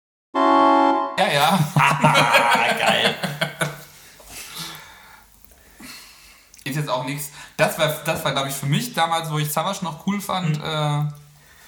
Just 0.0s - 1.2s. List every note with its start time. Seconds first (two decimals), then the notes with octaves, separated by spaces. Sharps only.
0.35 C#4 E4 F#4 A5 C6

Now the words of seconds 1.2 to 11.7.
Ja, ja. Geil. Ist jetzt auch nichts. Das war, das war glaube ich, für mich damals, wo ich Savage noch cool fand. Mhm. Äh,